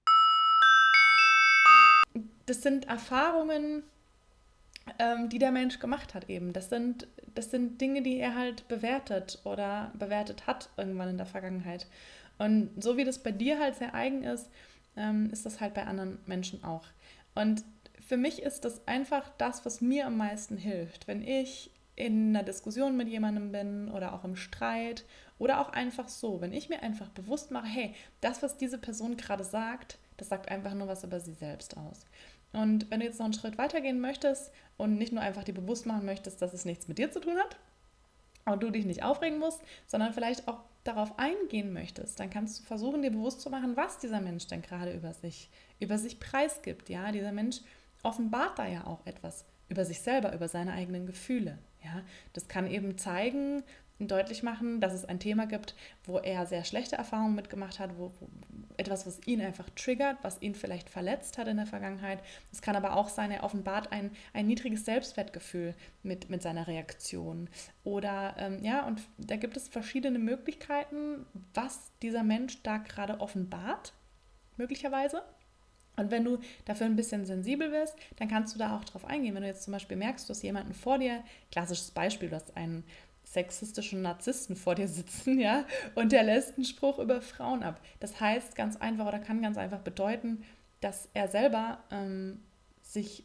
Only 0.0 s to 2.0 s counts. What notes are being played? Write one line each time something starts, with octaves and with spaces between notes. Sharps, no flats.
E6
G6
C#7
E7
D#6